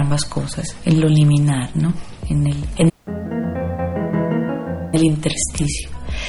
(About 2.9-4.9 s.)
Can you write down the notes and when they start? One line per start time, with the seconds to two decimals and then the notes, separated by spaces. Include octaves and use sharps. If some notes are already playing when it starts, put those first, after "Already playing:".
3.08 F2 G#3
3.26 E3
3.31 A#3
3.43 F2
3.55 C4
3.61 F2
3.78 F2 C4
3.96 E3 G#3
4.13 E3 G#3
4.31 E3 A#3
4.49 E3 C#4
4.66 F2 C4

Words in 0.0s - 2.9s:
ambas cosas, en lo liminar, ¿no? en, el, en